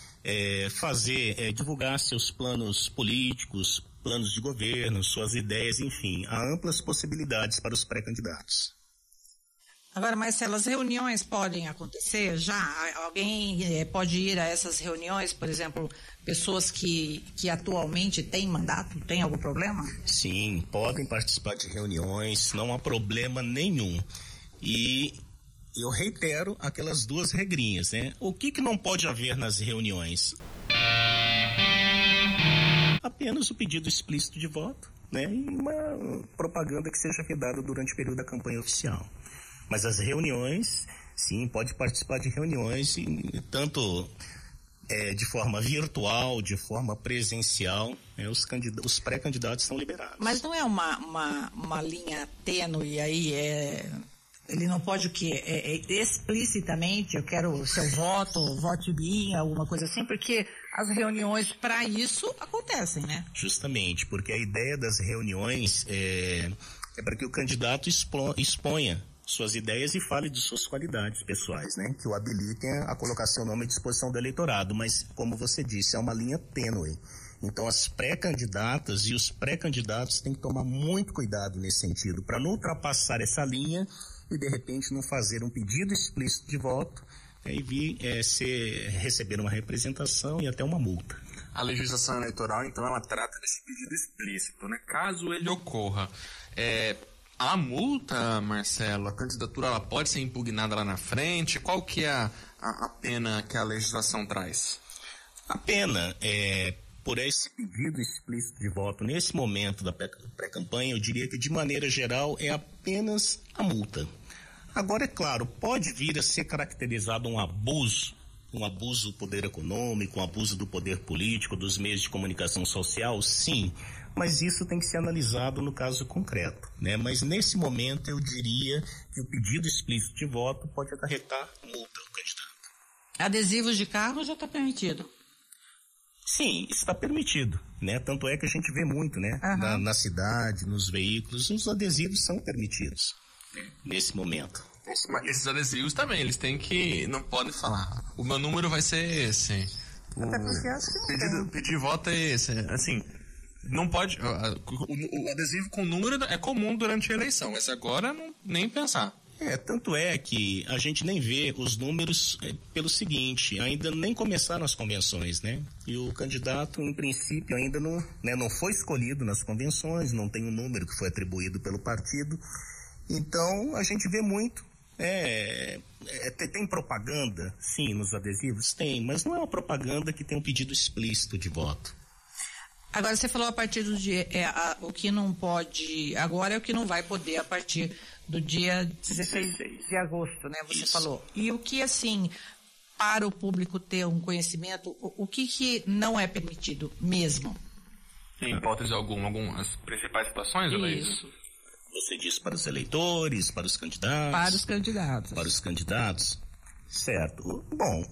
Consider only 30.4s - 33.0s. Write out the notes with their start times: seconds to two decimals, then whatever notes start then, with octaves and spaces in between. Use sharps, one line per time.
30.70 D5 F5
31.59 G3
32.39 D#3 F3